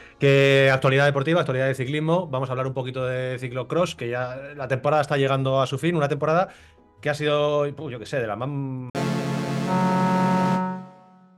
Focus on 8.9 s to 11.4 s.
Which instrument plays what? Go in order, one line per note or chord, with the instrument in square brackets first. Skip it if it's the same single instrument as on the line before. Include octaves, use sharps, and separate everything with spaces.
[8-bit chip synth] C#3 F3 A3
[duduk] F#3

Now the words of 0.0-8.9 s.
Que actualidad deportiva, actualidad de ciclismo. Vamos a hablar un poquito de ciclocross, que ya la temporada está llegando a su fin. Una temporada que ha sido, yo qué sé, de la más.